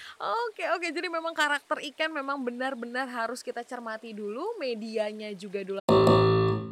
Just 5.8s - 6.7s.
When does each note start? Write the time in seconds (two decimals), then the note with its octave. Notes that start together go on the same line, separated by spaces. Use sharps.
5.89 A1
6.07 A1